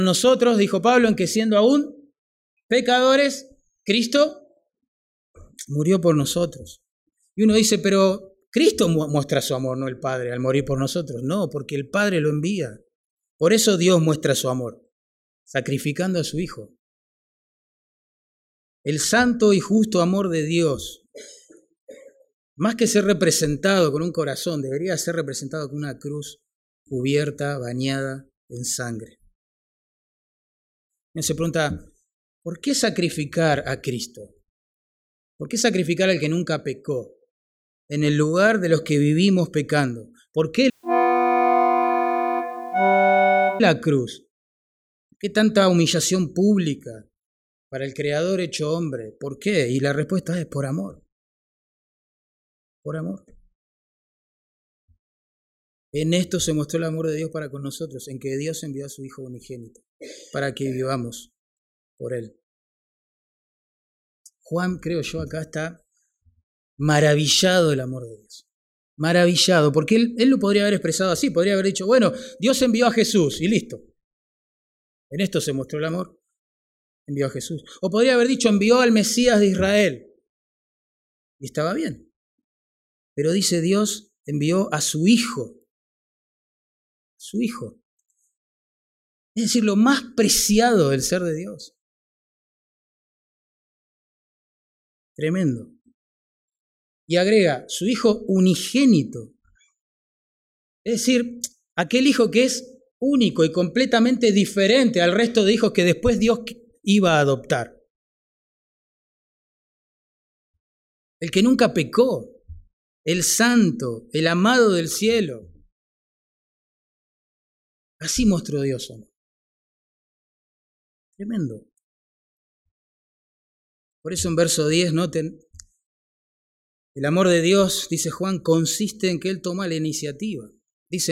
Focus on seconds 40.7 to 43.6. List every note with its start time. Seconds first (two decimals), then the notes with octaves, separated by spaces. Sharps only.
40.86 B3 F4
42.74 G3 F#5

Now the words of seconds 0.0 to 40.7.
nosotros, dijo Pablo, en que siendo aún pecadores, Cristo murió por nosotros. Y uno dice, pero Cristo muestra su amor, no el Padre, al morir por nosotros. No, porque el Padre lo envía. Por eso Dios muestra su amor, sacrificando a su Hijo. El santo y justo amor de Dios más que ser representado con un corazón, debería ser representado con una cruz cubierta, bañada en sangre. Uno se pregunta, ¿por qué sacrificar a Cristo? ¿Por qué sacrificar al que nunca pecó? En el lugar de los que vivimos pecando. ¿Por qué